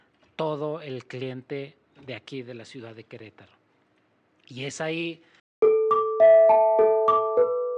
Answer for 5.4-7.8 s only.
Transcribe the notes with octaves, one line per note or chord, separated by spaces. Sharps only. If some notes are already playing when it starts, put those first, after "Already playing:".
A4
D6
E5
A5
A4
D6
B4